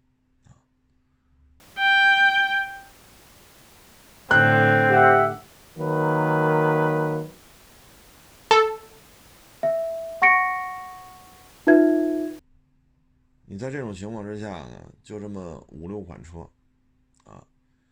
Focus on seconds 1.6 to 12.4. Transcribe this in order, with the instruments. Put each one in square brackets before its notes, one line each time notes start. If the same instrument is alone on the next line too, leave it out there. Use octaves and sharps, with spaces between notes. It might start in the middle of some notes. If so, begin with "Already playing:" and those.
[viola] G5
[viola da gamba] A2 D3 [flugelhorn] C4 [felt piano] F#6
[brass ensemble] G4 E5 F#5
[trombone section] D#3 F#3 A#3 B4
[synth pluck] A4
[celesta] E5
F#5 C#6 A#6 C#7 D7
D#4 F4 B4 E5 G#6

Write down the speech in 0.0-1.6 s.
啊